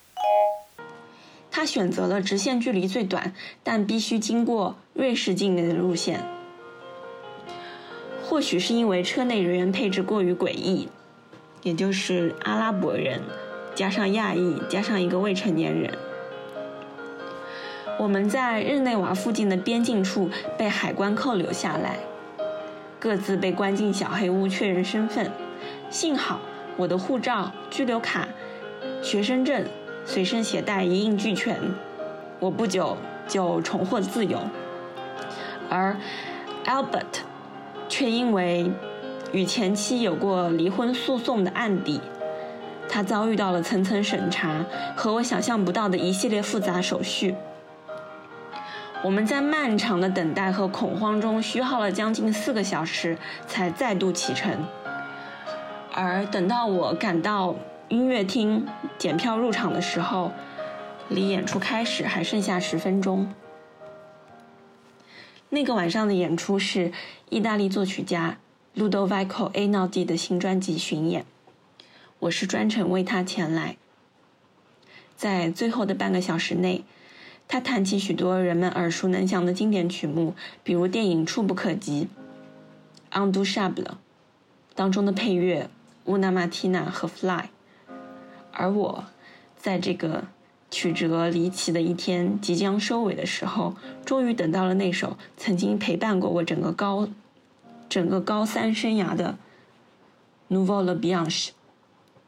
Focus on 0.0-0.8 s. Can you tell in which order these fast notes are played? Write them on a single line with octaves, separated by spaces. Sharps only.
F#5 G#5 D#5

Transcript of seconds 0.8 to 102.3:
他选择了直线距离最短，但必须经过瑞士境内的路线。或许是因为车内人员配置过于诡异，也就是阿拉伯人，加上亚裔，加上一个未成年人。我们在日内瓦附近的边境处被海关扣留下来，各自被关进小黑屋确认身份。幸好我的护照、居留卡、学生证随身携带一应俱全，我不久就重获自由。而 Albert。却因为与前妻有过离婚诉讼的案底，他遭遇到了层层审查和我想象不到的一系列复杂手续。我们在漫长的等待和恐慌中虚耗了将近四个小时，才再度启程。而等到我赶到音乐厅检票入场的时候，离演出开始还剩下十分钟。那个晚上的演出是意大利作曲家 Ludovico Einaudi 的新专辑巡演，我是专程为他前来。在最后的半个小时内，他弹起许多人们耳熟能详的经典曲目，比如电影《触不可及》《Undouchable》当中的配乐《乌纳马蒂娜》和《Fly》，而我在这个。曲折离奇的一天即将收尾的时候，终于等到了那首曾经陪伴过我整个高、整个高三生涯的《Nouvelle Bianche》。